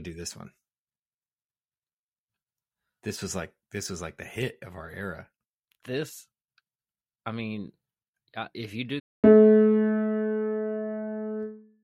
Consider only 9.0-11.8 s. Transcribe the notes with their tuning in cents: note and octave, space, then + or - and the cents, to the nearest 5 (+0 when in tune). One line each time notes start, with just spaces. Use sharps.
A3 -35